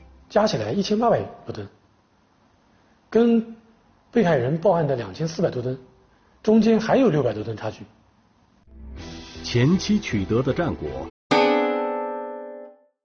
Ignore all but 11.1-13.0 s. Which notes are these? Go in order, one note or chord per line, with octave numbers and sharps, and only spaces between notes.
B3 C4 D4 G#4